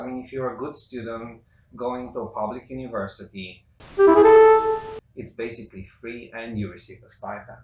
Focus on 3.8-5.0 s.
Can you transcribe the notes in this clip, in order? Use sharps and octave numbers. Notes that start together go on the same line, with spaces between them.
G4
E4
G#4
A4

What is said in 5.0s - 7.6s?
it's basically free and you receive a stipend.